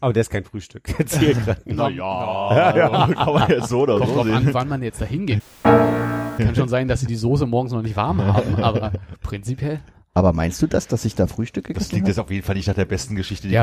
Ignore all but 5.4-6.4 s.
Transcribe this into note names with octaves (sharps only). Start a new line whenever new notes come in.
A#1 A3 A#4 E5 G#5